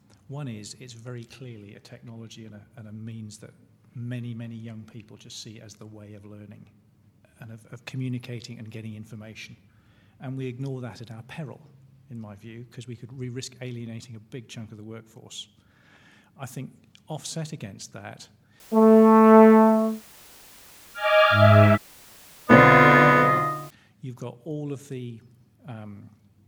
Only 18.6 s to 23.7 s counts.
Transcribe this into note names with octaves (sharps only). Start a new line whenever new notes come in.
A3
D#5 G#5 D6 F6
G#2 E5
B1 D3 B3 C4 F4 D5 D#5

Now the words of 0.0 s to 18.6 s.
One is it's very clearly a technology and a, and a means that many, many young people just see as the way of learning and of, of communicating and getting information. And we ignore that at our peril, in my view, because we could re risk alienating a big chunk of the workforce. I think offset against that,